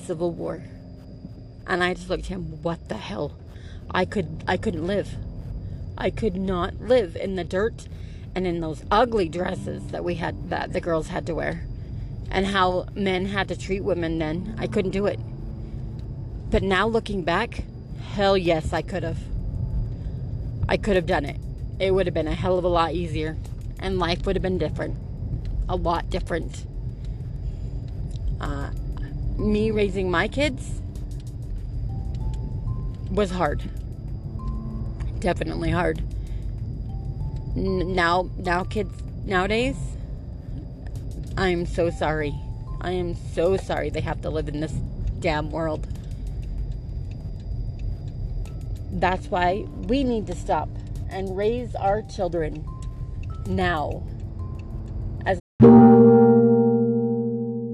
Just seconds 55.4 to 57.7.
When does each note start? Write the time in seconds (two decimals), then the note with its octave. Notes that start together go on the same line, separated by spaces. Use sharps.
55.60 B2 A3 A#3 G4 A#4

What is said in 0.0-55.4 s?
Civil War." And I just looked at him, "What the hell? I could I couldn't live. I could not live in the dirt and in those ugly dresses that we had that the girls had to wear and how men had to treat women then. I couldn't do it. But now looking back, hell yes, I could have. I could have done it. It would have been a hell of a lot easier and life would have been different. A lot different. Uh, me raising my kids was hard. Definitely hard. Now now kids nowadays i'm so sorry. I am so sorry they have to live in this damn world. That's why we need to stop and raise our children now as